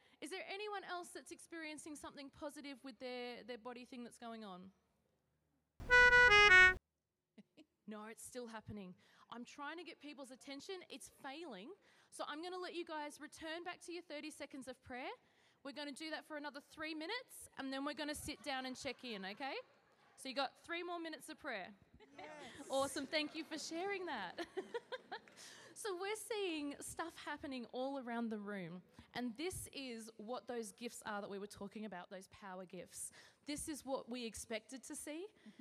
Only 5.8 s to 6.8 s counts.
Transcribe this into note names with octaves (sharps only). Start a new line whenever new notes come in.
B4
B4
G#4
F#4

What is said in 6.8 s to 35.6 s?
no, it's still happening. I'm trying to get people's attention. It's failing. So I'm going to let you guys return back to your 30 seconds of prayer. We're going to do that for another three minutes, and then we're going to sit down and check in, okay? So you got three more minutes of prayer. Awesome. Thank you for sharing that. so we're seeing stuff happening all around the room. And this is what those gifts are that we were talking about, those power gifts. This is what we expected to see.